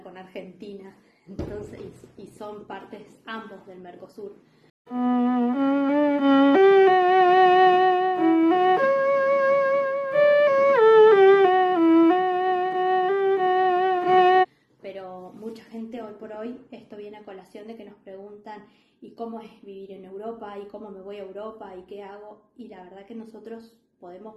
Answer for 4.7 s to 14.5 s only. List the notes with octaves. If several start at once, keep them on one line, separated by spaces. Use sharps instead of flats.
B3
C#4
D4
C#4
G4
F#4
E4
F#4
C#5
D5
C#5
A4
G4
F#4
E4
F#4
F#4
G4
F#4
F#4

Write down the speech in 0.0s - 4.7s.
con Argentina, entonces, y, son partes ambos del Mercosur.